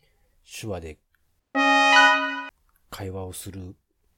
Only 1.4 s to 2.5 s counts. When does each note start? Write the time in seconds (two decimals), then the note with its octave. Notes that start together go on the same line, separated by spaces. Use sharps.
1.56 C#4 D#5
1.93 B5 F#6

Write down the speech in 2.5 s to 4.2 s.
会話をする